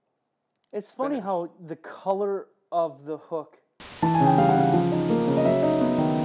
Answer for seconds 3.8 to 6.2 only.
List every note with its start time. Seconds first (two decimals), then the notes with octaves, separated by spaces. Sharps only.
4.02 E3 A5
4.14 G#5
4.20 C#3
4.26 G5
4.38 G3 F5
4.49 F#5
4.56 C#3 F5
4.73 F3
4.92 D#4
5.10 A#3
5.27 C#3
5.37 D#5
5.45 F#3 E5
5.63 D#4
5.81 B3
5.98 D#3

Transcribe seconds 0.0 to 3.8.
It's funny Finish. how the color of the hook.